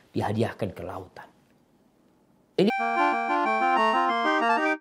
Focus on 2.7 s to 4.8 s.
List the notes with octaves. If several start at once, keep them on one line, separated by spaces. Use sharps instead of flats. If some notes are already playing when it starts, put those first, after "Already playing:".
Already playing: G5
A#3
D4 F4
A#3
D4 F4
A3 G5
C4 F4
A3 A#5
C4 F4
A#3 C6
D#4 G4
A#3 A#5
A5
D#4 G4 A#5
D6